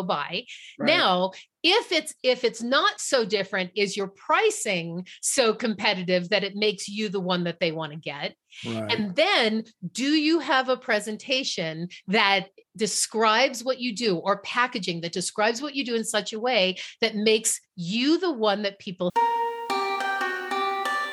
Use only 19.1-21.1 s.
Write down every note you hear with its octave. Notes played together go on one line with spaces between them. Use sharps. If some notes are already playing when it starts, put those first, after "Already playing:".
A#4
G4
G5
F#4
G4
D5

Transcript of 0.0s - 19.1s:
buy? Right. Now, if it's if it's not so different, is your pricing so competitive that it makes you the one that they want to get? Right. And then do you have a presentation that describes what you do or packaging that describes what you do in such a way that makes you the one that people